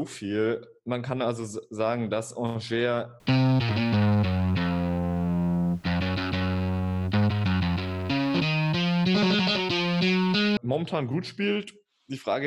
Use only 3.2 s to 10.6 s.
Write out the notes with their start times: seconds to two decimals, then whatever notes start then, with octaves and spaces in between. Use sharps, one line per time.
3.28 C3
3.60 A#2
3.68 G#2
3.76 A#2
3.93 G#2
4.25 F#2
4.57 F2
5.85 F2
6.01 F#2
6.17 F#2
6.33 F#2
7.13 G#2
7.30 G#2
7.46 F#2
7.62 F2
7.78 F#2
8.09 C#3
8.34 F3
8.42 D#3
8.74 F3
9.06 F#3
9.14 G#3
9.22 F#3
9.30 G#3
9.39 F#3
9.47 G#3
9.55 F#3
9.70 F3
10.02 F#3
10.34 G#3